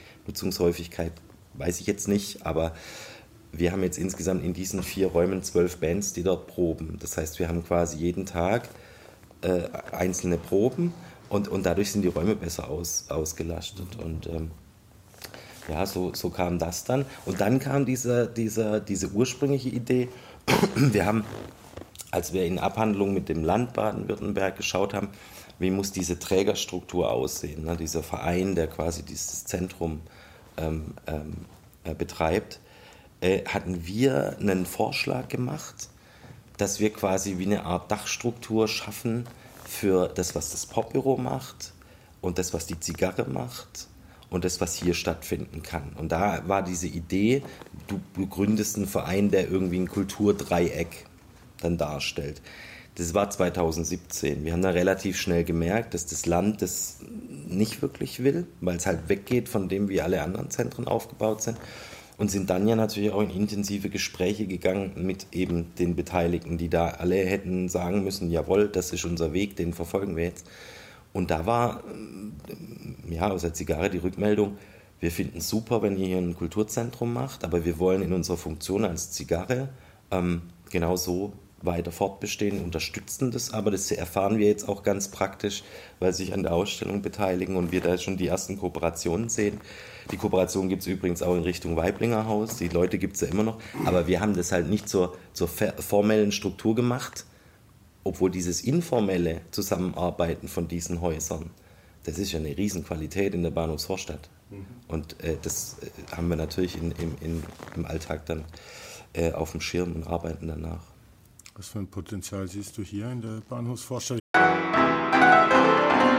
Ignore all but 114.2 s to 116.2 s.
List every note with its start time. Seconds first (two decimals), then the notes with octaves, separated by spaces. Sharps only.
114.34 F#2 E3 F#5
114.73 D2 C3 E3 E5
115.12 D2 C3 E3 G5
115.22 F#5
115.32 E5
115.51 C2 C3 E3 C5
115.64 A4
115.77 D4
115.90 C2 B2 D4
116.00 C4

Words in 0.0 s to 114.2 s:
Nutzungshäufigkeit weiß ich jetzt nicht, aber wir haben jetzt insgesamt in diesen vier Räumen zwölf Bands, die dort proben. Das heißt, wir haben quasi jeden Tag äh, einzelne Proben und, und dadurch sind die Räume besser aus, ausgelastet. Und ähm, ja, so, so kam das dann. Und dann kam diese, diese, diese ursprüngliche Idee. Wir haben, als wir in Abhandlung mit dem Land Baden-Württemberg geschaut haben, wie muss diese Trägerstruktur aussehen, ne? dieser Verein, der quasi dieses Zentrum ähm, ähm, äh, betreibt, äh, hatten wir einen Vorschlag gemacht, dass wir quasi wie eine Art Dachstruktur schaffen für das, was das Popbüro macht und das, was die Zigarre macht und das, was hier stattfinden kann. Und da war diese Idee, du gründest einen Verein, der irgendwie ein Kulturdreieck dann darstellt. Das war 2017. Wir haben da relativ schnell gemerkt, dass das Land das nicht wirklich will, weil es halt weggeht von dem, wie alle anderen Zentren aufgebaut sind. Und sind dann ja natürlich auch in intensive Gespräche gegangen mit eben den Beteiligten, die da alle hätten sagen müssen, jawohl, das ist unser Weg, den verfolgen wir jetzt. Und da war, äh, ja, aus der Zigarre die Rückmeldung, wir finden es super, wenn ihr hier ein Kulturzentrum macht, aber wir wollen in unserer Funktion als Zigarre ähm, genau so weiter fortbestehen, unterstützen das, aber das erfahren wir jetzt auch ganz praktisch, weil sie sich an der Ausstellung beteiligen und wir da schon die ersten Kooperationen sehen. Die Kooperation gibt es übrigens auch in Richtung Weiblinger Haus, die Leute gibt es ja immer noch, aber wir haben das halt nicht zur, zur formellen Struktur gemacht, obwohl dieses informelle Zusammenarbeiten von diesen Häusern, das ist ja eine Riesenqualität in der Bahnhofsvorstadt. Mhm. Und äh, das äh, haben wir natürlich in, in, in, im Alltag dann äh, auf dem Schirm und arbeiten danach. Was für ein Potenzial siehst du hier in der Bahnhofsvorstadt?